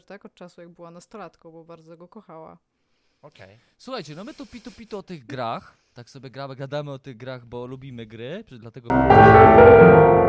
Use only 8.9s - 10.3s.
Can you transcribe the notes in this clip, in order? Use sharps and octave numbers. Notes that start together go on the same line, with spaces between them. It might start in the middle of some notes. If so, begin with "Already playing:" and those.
Already playing: C2
A2 G4
A4
A2
A#4
F3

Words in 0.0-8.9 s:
tak? Od czasu jak była nastolatką, bo bardzo go kochała. Okej. Okay. Słuchajcie, no my tu pitu pitu o tych grach, tak sobie gramy, gadamy o tych grach, bo lubimy gry, dlatego